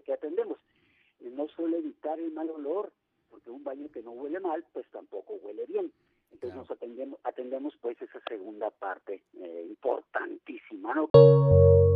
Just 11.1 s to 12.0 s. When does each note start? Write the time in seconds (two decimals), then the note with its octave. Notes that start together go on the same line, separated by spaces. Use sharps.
11.14 C#3 A#4 C#5
11.51 F#2